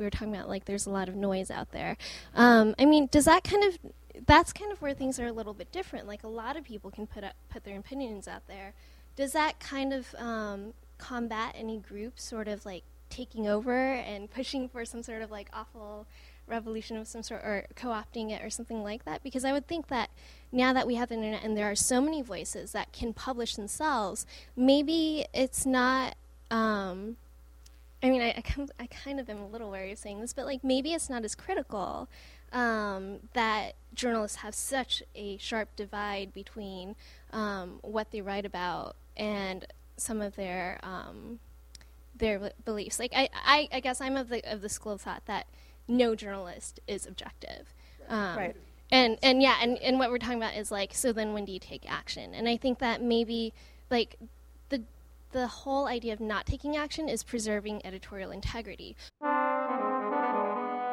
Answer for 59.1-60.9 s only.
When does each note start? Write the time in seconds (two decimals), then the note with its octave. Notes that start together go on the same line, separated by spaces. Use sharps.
59.23 C4 D4
59.67 B3 C4
59.78 G#3
60.00 G#3
60.10 B3 D4
60.21 B3
60.33 G#3
60.43 G#3
60.55 B3